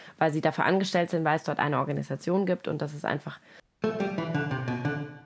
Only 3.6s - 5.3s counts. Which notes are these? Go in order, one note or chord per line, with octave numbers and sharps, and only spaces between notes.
A3
G3
E3
D3
C3
B2
D3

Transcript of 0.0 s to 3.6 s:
weil sie dafür angestellt sind, weil es dort eine Organisation gibt und das ist einfach